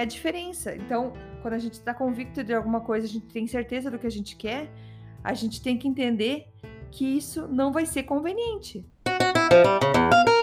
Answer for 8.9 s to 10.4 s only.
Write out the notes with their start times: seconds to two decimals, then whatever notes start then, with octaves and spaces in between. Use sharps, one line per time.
9.06 F#4
9.20 F#4
9.35 E4
9.51 F3
9.64 G3
9.81 C#3
9.94 E2
10.11 F5
10.27 A#4